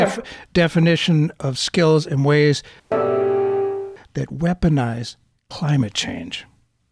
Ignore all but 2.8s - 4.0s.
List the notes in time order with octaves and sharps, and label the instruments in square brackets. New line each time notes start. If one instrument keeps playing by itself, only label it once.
[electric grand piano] G#2 B2 C#4 [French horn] G4 [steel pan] A4 D5 E5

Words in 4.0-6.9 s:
that weaponize climate change.